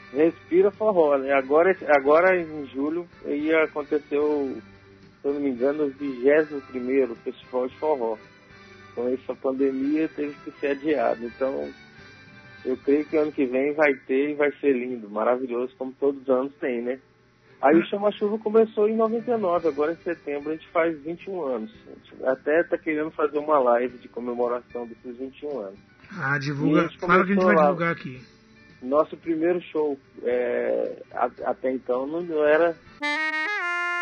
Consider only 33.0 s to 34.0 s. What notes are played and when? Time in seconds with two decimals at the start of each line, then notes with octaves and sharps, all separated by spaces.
33.02 D4
33.17 D#4
33.32 D#4
33.46 G#4
33.61 F4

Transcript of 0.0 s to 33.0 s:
Respira forró, né? Agora, agora em julho ia acontecer o se eu não me engano, o 21 Festival de Forró. Com essa pandemia teve que ser adiado. Então, eu creio que ano que vem vai ter e vai ser lindo, maravilhoso, como todos os anos tem, né? Aí o Chama Chuva começou em 99, agora em setembro a gente faz 21 anos. até tá querendo fazer uma live de comemoração desses 21 anos. Ah, divulga, claro que a gente vai divulgar aqui. Nosso primeiro show, é, até então, não era